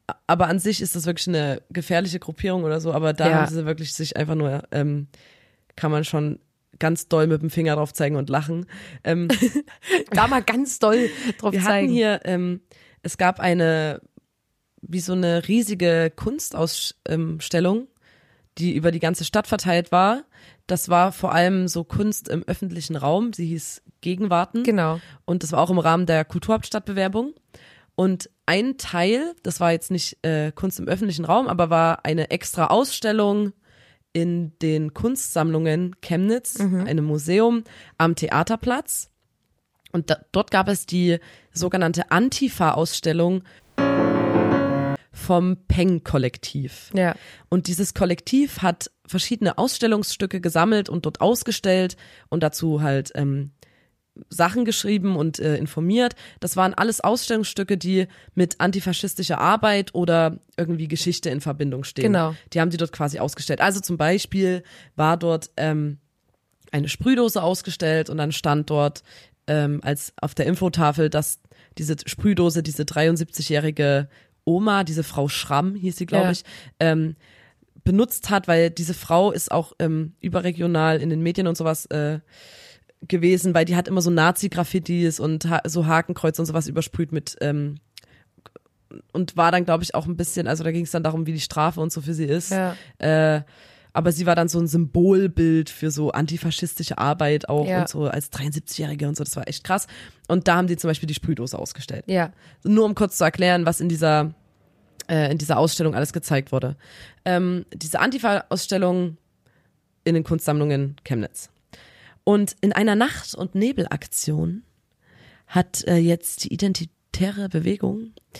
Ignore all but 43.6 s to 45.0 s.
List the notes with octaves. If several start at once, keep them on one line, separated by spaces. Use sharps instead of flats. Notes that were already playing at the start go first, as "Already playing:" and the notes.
A#1 C#4
G#2 F3 A3
A#1
G#2 F3 A3
G1 C#4
C#3